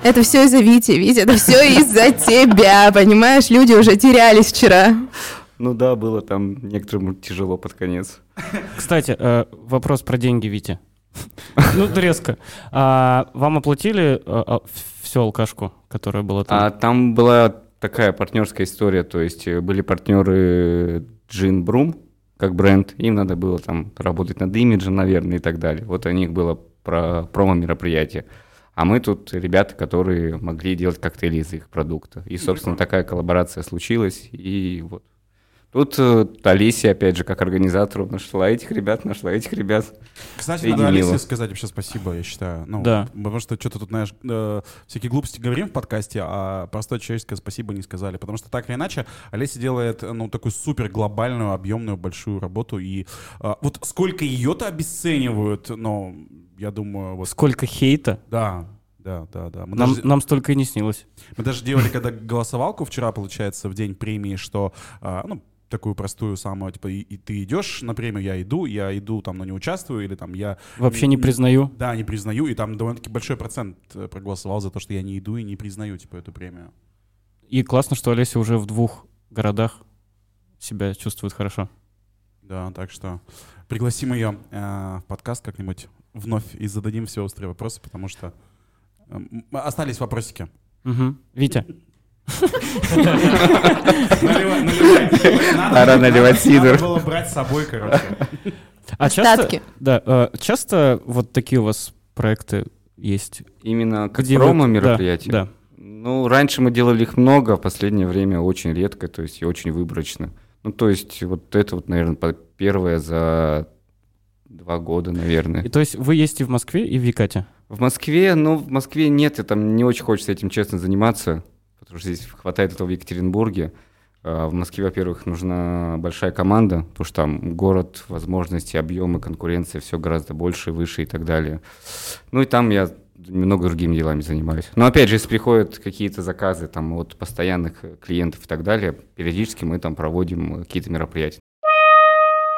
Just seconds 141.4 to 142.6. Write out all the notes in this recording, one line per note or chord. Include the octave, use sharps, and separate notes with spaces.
D#5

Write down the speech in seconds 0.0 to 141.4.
Это все из-за Вити, Витя, это все из-за тебя, понимаешь? Люди уже терялись вчера. Ну да, было там некоторым тяжело под конец. Кстати, э, вопрос про деньги, Витя. Ну, резко. А, вам оплатили всю алкашку, которая была там? А там была такая партнерская история, то есть э, были партнеры Джин Брум, как бренд, им надо было там работать над имиджем, наверное, и так далее. Вот у них было про промо-мероприятие. А мы тут ребята, которые могли делать коктейли из их продукта. И, собственно, такая коллаборация случилась, и вот. Тут э, опять же, как организатору, нашла этих ребят, нашла этих ребят. Кстати, надо Алисе сказать вообще спасибо, я считаю. Ну, Да. Потому что что-то тут, знаешь, э, всякие глупости говорим в подкасте, а простое человеческое спасибо не сказали. Потому что так или иначе, Олеся делает, ну, такую супер глобальную, объемную, большую работу. И э, вот сколько ее-то обесценивают, но я думаю, вот... Сколько хейта? Да, да, да, да. Мы, Нам, даже, нам столько и не снилось. мы даже делали, когда голосовалку вчера, получается, в день премии, что, а, ну, такую простую самую, типа, и, и ты идешь на премию, я иду, я иду, там, но не участвую, или там я... Вообще не признаю. Да, не признаю, и там довольно-таки большой процент э, проголосовал за то, что я не иду и не признаю, типа, эту премию. И классно, что Олеся уже в двух городах себя чувствует хорошо. Да, так что пригласим ее э, в подкаст как-нибудь вновь и зададим все острые вопросы, потому что э, остались вопросики. Мгм. Витя, Пора наливать сидр. Надо было брать с собой, короче. а часто, да, э, часто вот такие у вас проекты есть? Именно как Где вы- промо-мероприятие. Да, да. Ну, раньше мы делали их много, а в последнее время очень редко, то есть и очень выборочно. Ну, то есть вот это вот, наверное, первое за два года, наверное. И то есть вы ездите в Москве и в Якате? В Москве, ну, в Москве нет, и там не очень хочется этим честно заниматься, потому что здесь хватает этого в Екатеринбурге. А В Москве, во-первых, нужна большая команда, потому что там город, возможности, объемы, конкуренция, все гораздо больше, выше и так далее. Ну и там я много другими делами занимаюсь. Но опять же, если приходят какие-то заказы там от постоянных э, клиентов и так далее, периодически мы там проводим какие-то мероприятия.